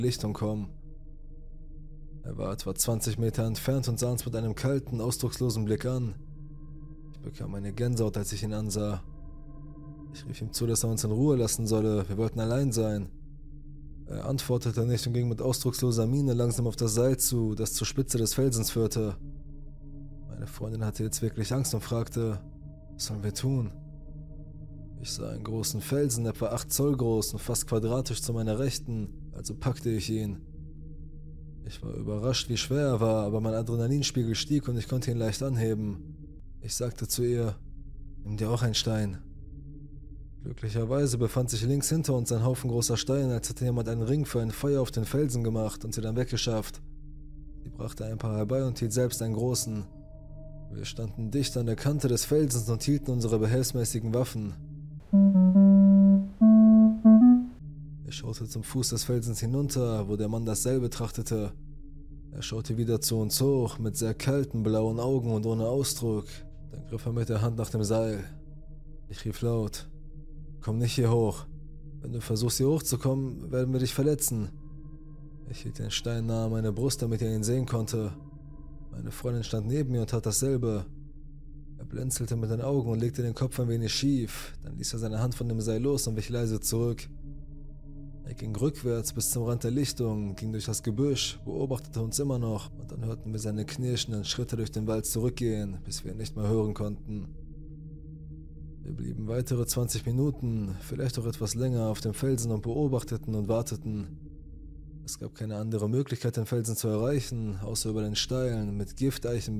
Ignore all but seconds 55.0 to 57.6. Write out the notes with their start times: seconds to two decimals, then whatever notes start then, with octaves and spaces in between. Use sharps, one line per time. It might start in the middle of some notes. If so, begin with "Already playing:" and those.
55.13 G3
55.34 F#3
55.55 G3
56.41 A3
57.04 A3
57.21 B3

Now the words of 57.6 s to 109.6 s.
Ich schaute zum Fuß des Felsens hinunter, wo der Mann das Seil betrachtete. Er schaute wieder zu uns hoch, mit sehr kalten blauen Augen und ohne Ausdruck. Dann griff er mit der Hand nach dem Seil. Ich rief laut: Komm nicht hier hoch. Wenn du versuchst, hier hochzukommen, werden wir dich verletzen. Ich hielt den Stein nahe an meine Brust, damit er ihn sehen konnte. Meine Freundin stand neben mir und tat dasselbe. Er blinzelte mit den Augen und legte den Kopf ein wenig schief, dann ließ er seine Hand von dem Seil los und wich leise zurück. Er ging rückwärts bis zum Rand der Lichtung, ging durch das Gebüsch, beobachtete uns immer noch, und dann hörten wir seine knirschenden Schritte durch den Wald zurückgehen, bis wir ihn nicht mehr hören konnten. Wir blieben weitere 20 Minuten, vielleicht auch etwas länger, auf dem Felsen und beobachteten und warteten. Es gab keine andere Möglichkeit, den Felsen zu erreichen, außer über den steilen, mit Gifteichen